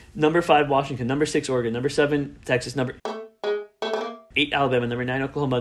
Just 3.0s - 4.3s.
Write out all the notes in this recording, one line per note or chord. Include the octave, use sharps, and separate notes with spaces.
A3
G#3
A3
A3
A#3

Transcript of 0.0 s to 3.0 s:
number five Washington, number six Oregon, number seven Texas, number